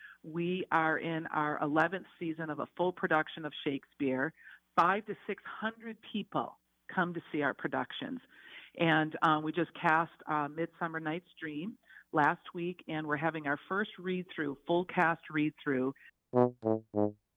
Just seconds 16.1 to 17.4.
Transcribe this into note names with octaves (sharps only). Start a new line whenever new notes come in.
B2
A2
G#2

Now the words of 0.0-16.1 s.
we are in our 11th season of a full production of Shakespeare. Five to six hundred people come to see our productions. And um, we just cast uh, Midsummer Night's Dream last week, and we're having our first read through, full cast read through